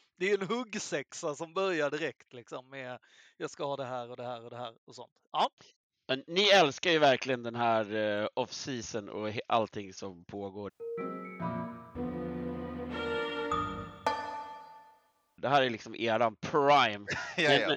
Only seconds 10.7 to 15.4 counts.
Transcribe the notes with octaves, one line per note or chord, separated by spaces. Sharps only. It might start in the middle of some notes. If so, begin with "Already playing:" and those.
A#4
F#3 G#3 C4 E6 B6 D7
C#7
F2 A#2 E5 B5 D6
E2 D3 F3 B3
D4 A#4
G#1 E2 G2 D#6
D4